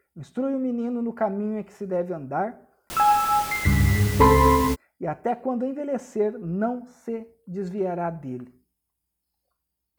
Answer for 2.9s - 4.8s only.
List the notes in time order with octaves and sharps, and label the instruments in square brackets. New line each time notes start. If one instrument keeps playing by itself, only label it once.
[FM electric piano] G#5 E6
C7
C#2 G2 B6
G#2
C#2 C4 A4 B5 C6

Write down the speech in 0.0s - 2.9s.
instrui o menino no caminho em que se deve andar,